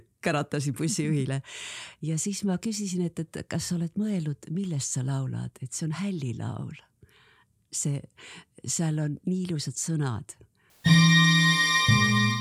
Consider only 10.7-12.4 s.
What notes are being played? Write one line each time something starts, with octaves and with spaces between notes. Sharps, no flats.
E3 D4 C6 D6 A#6
A#2 G#3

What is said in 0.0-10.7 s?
käratasin bussijuhile. ja siis ma küsisin, et, et kas sa oled mõelnud, millest sa laulad, et see on hällilaul. see, seal on nii ilusad sõnad,